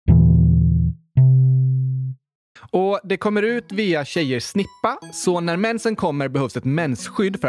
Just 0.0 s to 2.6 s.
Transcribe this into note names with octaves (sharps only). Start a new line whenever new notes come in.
D#2 A#2 C#3 E3
C3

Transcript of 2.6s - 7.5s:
och det kommer ut via tjejers snippa, så när mensen kommer behövs ett mensskydd för